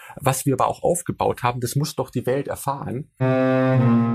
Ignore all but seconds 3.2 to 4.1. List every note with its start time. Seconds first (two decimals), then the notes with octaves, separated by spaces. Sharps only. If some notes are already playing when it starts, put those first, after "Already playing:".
Already playing: C3
3.77 A#2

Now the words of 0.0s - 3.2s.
was wir aber auch aufgebaut haben, das muss doch die Welt erfahren.